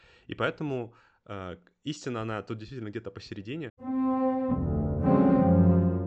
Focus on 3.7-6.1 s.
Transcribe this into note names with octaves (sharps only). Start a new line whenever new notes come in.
C4
F1 D2
D3 F3 F#3 G#3 C4 C#4
F#2 F3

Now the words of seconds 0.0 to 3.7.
И поэтому э, истина, она тут действительно где-то посередине.